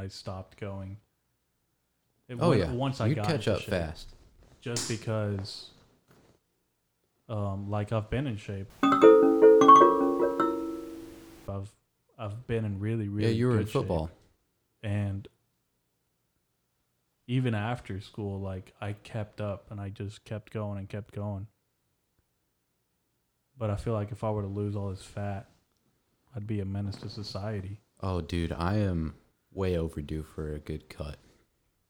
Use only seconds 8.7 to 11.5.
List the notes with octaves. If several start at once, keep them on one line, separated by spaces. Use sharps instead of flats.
C#4 D#6
E6
E4 A4 C5 D#6
C#4
E4 A4 C5
C#4 D6
C#6
D6
F4 A#4 C#5
C#4
F4 A#4 C#5
E4 E6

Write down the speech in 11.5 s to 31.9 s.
I've I've been in really really yeah, you were in good shape. football. and even after school like I kept up and I just kept going and kept going. But I feel like if I were to lose all this fat, I'd be a menace to society. Oh, dude, I am way overdue for a good cut.